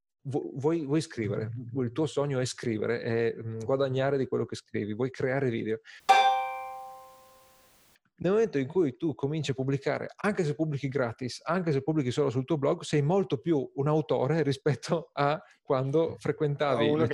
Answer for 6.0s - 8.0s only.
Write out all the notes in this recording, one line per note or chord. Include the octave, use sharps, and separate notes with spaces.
C5 G5 A#5 D6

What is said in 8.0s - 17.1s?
Nel momento in cui tu cominci a pubblicare, anche se pubblichi gratis, anche se pubblichi solo sul tuo blog, sei molto più un autore rispetto a quando frequentavi uno che